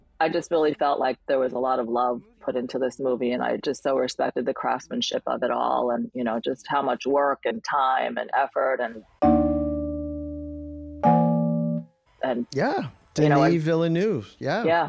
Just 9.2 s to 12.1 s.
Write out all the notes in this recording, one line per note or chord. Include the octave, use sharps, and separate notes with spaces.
D#2 A#3 D4 D#4 D5 F#5
E3 A#3 C5 D5 F#5 G#5